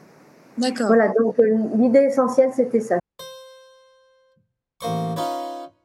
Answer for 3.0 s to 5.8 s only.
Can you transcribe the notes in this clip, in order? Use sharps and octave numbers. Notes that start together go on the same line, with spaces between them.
C5
A1 A#3 C5 C#6
C#4 D#4 F4 B4 C#5